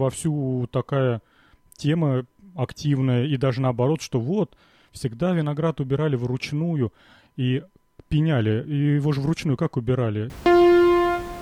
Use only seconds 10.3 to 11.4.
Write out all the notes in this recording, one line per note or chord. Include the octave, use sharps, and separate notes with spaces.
F4